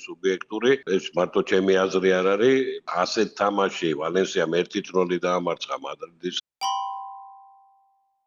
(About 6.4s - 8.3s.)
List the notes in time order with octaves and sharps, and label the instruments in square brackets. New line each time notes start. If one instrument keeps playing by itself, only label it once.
[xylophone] G5 B5 C6